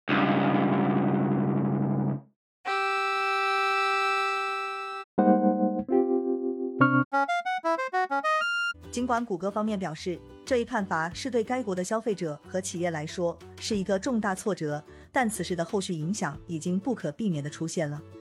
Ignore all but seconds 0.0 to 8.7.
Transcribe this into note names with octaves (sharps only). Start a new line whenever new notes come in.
C#2 G2
G4 E6
G3 G#3 A#3 D#4 C5 F#5
C4 F4 G4
C3 C4 D4 C#6 F6
C#4
F5
F#5
E4
C5
F#4
C#4
D#5
F6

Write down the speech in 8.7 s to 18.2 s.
尽管谷歌方面表示，这一判罚是对该国的消费者和企业来说是一个重大挫折，但此事的后续影响已经不可避免的出现了。